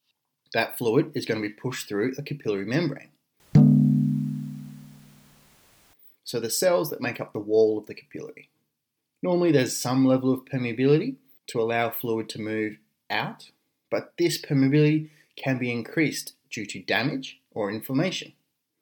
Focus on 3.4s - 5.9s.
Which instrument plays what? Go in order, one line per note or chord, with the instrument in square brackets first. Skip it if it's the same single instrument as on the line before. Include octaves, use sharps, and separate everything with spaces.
[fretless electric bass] D3 G#3 B3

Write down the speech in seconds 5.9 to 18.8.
so the cells that make up the wall of the capillary. Normally, there's some level of permeability to allow fluid to move out, but this permeability can be increased due to damage or inflammation.